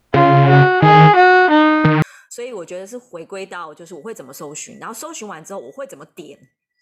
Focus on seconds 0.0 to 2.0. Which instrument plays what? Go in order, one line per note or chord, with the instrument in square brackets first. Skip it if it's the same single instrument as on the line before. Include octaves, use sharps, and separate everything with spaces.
[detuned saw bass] C#3 [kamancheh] F4
[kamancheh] F#4
[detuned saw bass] D#3 [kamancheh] G#4
[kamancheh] F#4
D#4
[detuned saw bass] D#3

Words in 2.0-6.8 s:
所以我觉得是回归到就是我会怎么搜寻，然后搜寻完之后我会怎么点。